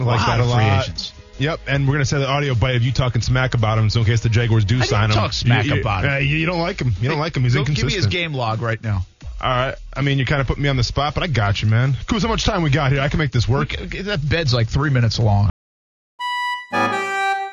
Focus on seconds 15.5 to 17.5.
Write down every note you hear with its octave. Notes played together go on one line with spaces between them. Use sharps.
B5
A2 G3 B3 D5 G#5
G4 G5